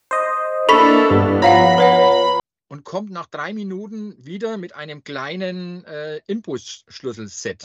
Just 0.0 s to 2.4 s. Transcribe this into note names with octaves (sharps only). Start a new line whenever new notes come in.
C5 D#5
A#3 D4 E4 A4 B5 C#6 B6
G2 B3
F3 C#5 F5 F#5 A#5 B5
B4 C#5 F#5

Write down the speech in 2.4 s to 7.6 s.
Und kommt nach drei Minuten wieder mit einem kleinen äh, Inbusschlüsselset.